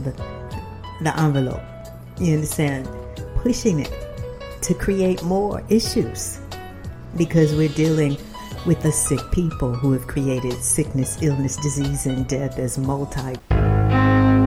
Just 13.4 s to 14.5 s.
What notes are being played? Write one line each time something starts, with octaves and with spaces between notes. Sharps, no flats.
G#1
C4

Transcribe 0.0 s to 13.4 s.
the, the envelope. You understand? Pushing it to create more issues because we're dealing with the sick people who have created sickness, illness, disease, and death as multi